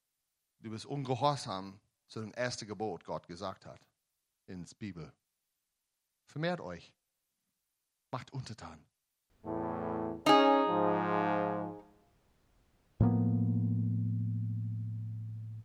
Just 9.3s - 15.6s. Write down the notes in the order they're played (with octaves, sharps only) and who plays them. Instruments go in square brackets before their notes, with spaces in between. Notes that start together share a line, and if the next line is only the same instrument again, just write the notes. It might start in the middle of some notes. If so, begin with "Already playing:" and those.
[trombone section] E2 A2 A3
[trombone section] C#4 [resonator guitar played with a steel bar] D#4 G#4
[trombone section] G#2 F3
[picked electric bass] A2 F3 A#3 B3